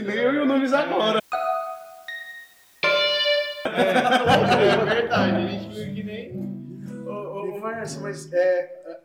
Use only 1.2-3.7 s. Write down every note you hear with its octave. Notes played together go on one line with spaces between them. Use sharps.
E5 F#5 D#6
A#6
D5 C6 F6 A6